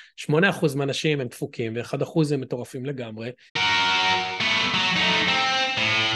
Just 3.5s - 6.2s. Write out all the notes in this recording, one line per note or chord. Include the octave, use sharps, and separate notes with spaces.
F#4 A#4
A3 B3
F#3
A3 D#4
C4
A2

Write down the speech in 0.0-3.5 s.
8% מהאנשים הם דפוקים, ו-1% הם מטורפים לגמרי,